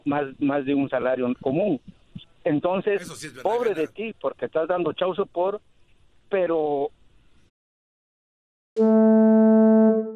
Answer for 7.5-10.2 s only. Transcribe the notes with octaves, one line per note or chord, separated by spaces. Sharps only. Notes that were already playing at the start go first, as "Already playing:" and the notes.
A3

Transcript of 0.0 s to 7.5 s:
más, más de un salario común. Entonces, pobre de ti, porque estás dando chauzo por, pero